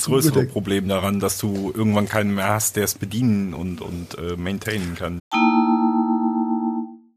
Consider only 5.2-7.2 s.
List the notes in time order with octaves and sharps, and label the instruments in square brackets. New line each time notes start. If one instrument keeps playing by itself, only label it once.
[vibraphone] A#3 D#4 E4 G5 A5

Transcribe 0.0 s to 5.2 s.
größere Problem daran, dass du irgendwann keinen mehr hast, der es bedienen und, und äh, maintainen kann,